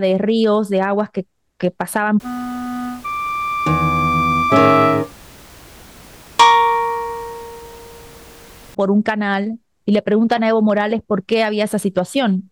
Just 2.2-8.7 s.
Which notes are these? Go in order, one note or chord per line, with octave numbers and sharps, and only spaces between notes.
B3
D6
E2 D#3
A2 D#3 C#4 G#4 E5
A#4 C#6 D6